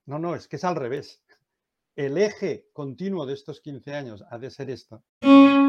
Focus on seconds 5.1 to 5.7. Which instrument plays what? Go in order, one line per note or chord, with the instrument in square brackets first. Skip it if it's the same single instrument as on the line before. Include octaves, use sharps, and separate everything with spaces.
[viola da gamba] C#4